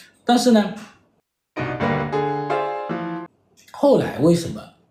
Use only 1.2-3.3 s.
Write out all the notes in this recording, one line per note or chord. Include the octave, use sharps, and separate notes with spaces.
C2 B2 D4 D#4 D#5 D7
D#1 D2 G3 A#3 B4 A#6
D3 G#4
F4 G#4 C5 D5 E5 F5
E3 F3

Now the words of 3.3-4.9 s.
后来为什么